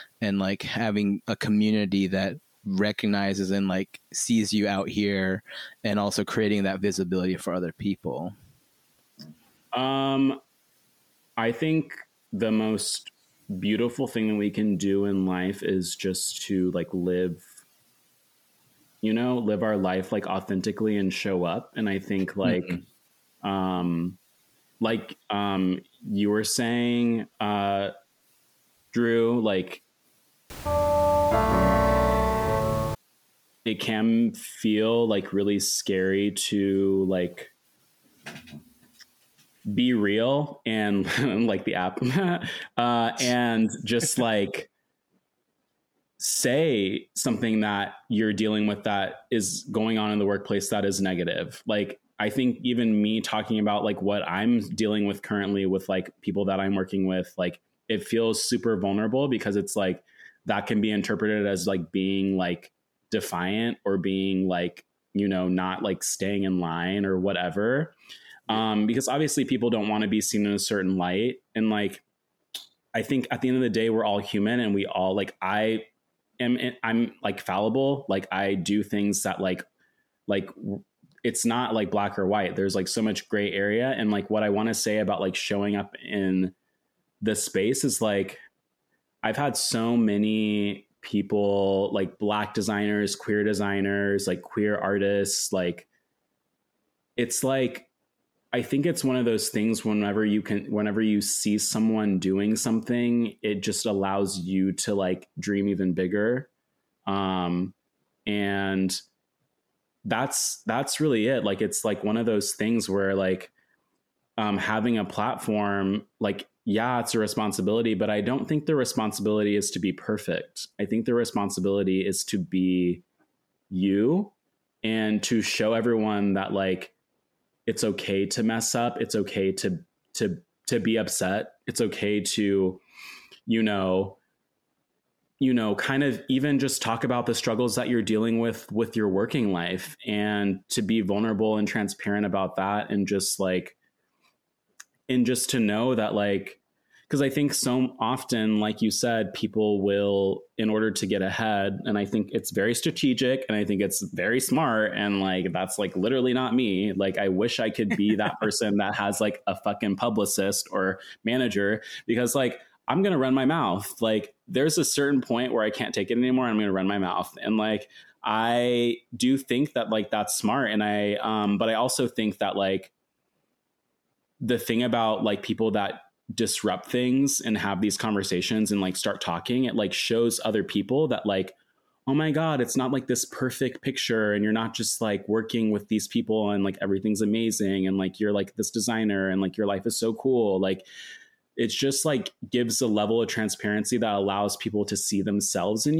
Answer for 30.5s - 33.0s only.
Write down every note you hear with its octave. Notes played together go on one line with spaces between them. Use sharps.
E2 G2 D4
B1 C3 F#3 A3 E4 F5
F#2 D3
D1 G1 D2 A2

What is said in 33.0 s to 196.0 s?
it can feel like really scary to like be real and like the app uh, and just like say something that you're dealing with that is going on in the workplace that is negative. Like i think even me talking about like what i'm dealing with currently with like people that i'm working with like it feels super vulnerable because it's like that can be interpreted as like being like defiant or being like you know not like staying in line or whatever. Um, because obviously people don't want to be seen in a certain light. And like i think at the end of the day we're all human and we all like i am i'm like fallible. Like i do things that like like it's not like black or white. There's like so much gray area. And like what i want to say about like showing up in the space is like i've had so many people like black designers queer designers like queer artists like it's like I think it's one of those things whenever you can whenever you see someone doing something, it just allows you to like dream even bigger. Um and that's that's really it. Like it's like one of those things where like um having a platform like yeah, it's a responsibility, but I don't think the responsibility is to be perfect. I think the responsibility is to be you and to show everyone that like it's okay to mess up it's okay to to to be upset it's okay to you know, you know, kind of even just talk about the struggles that you're dealing with with your working life and to be vulnerable and transparent about that and just like and just to know that like because I think so often, like you said, people will, in order to get ahead, and I think it's very strategic and I think it's very smart. And like, that's like literally not me. Like, I wish I could be that person that has like a fucking publicist or manager because like, I'm going to run my mouth. Like, there's a certain point where I can't take it anymore. I'm going to run my mouth. And like, I do think that like that's smart. And I, um, but I also think that like, the thing about like people that disrupt things and have these conversations and like start talking, it like shows other people that like, oh my God, it's not like this perfect picture and you're not just like working with these people and like everything's amazing and like you're like this designer and like your life is so cool. Like it's just like gives a level of transparency that allows people to see themselves in